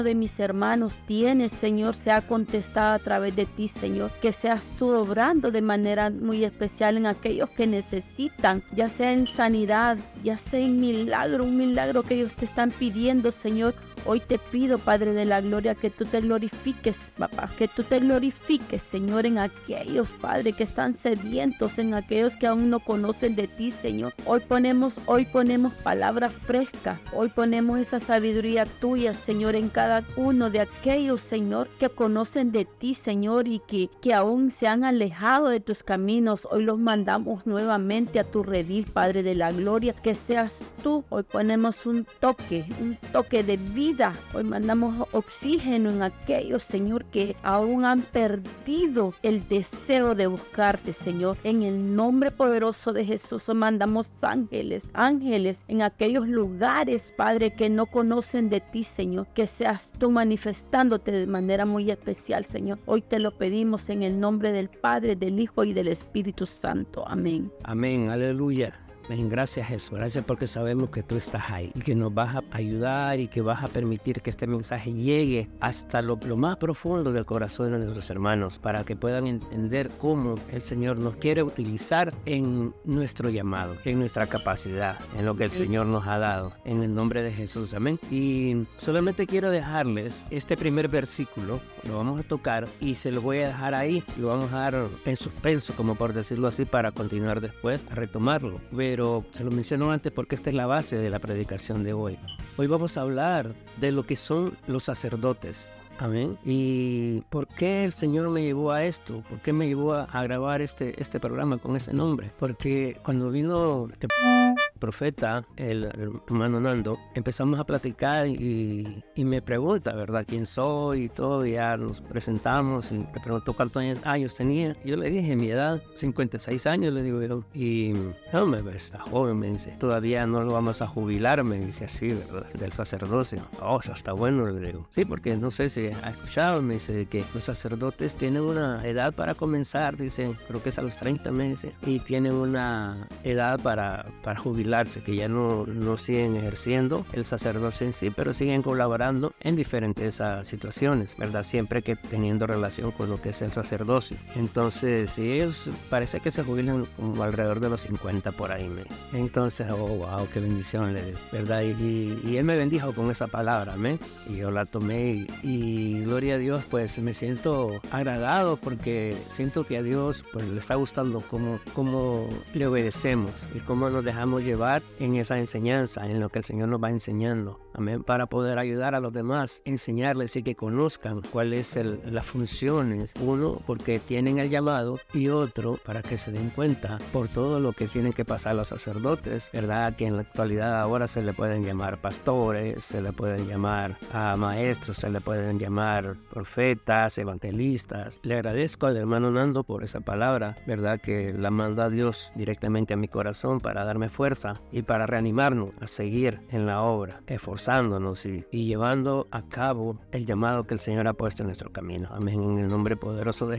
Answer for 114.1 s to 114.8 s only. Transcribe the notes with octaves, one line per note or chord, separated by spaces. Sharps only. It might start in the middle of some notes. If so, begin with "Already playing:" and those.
Already playing: D5
B3
D5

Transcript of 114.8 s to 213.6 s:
profeta, el, hermano Nando, empezamos a platicar y, y, me pregunta, ¿verdad? ¿Quién soy? Y todo, y ya nos presentamos y me preguntó cuántos años tenía. Yo le dije, mi edad, 56 años, le digo yo. Y no, me está joven, me dice, todavía no lo vamos a jubilar, me dice así, ¿verdad? Del sacerdocio. Oh, eso está bueno, le digo. Sí, porque no sé si ha escuchado me dice que los sacerdotes tienen una edad para comenzar, dice, creo que es a los 30 meses, y tienen una edad para, para jubilarse, que ya no, no siguen ejerciendo el sacerdocio en sí, pero siguen colaborando en diferentes uh, situaciones, ¿verdad? Siempre que teniendo relación con lo que es el sacerdocio. Entonces, sí, ellos parece que se jubilan como alrededor de los 50 por ahí. Me. Entonces, oh, wow, qué bendición, le ¿verdad? Y, y, él me bendijo con esa palabra, ¿me? Y yo la tomé y, y gloria a Dios, pues me siento agradado porque siento que a Dios pues, le está gustando cómo, cómo le obedecemos y cómo nos dejamos llevar en esa enseñanza, en lo que el Señor nos va enseñando. Amén. Para poder ayudar a los demás, enseñarles y que conozcan cuáles son las funciones. Uno, porque tienen el llamado y otro, para que se den cuenta por todo lo que tienen que pasar los sacerdotes, ¿verdad? Que en la actualidad ahora se le pueden llamar pastores, se le pueden llamar a maestros, se le pueden llamar profetas, evangelistas. Le agradezco al hermano Nando por esa palabra, ¿verdad? Que la manda Dios directamente a mi corazón para darme fuerza y para reanimarnos a seguir en la obra, esforzándonos y, y llevando a cabo el llamado que el Señor ha puesto en nuestro camino. Amén, en el nombre poderoso de